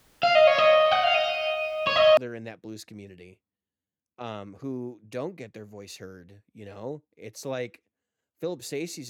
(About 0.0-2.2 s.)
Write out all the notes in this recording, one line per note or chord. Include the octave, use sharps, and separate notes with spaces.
F5
D#5
C#5
D#5
F#5
F5
D#5
C#5
D#5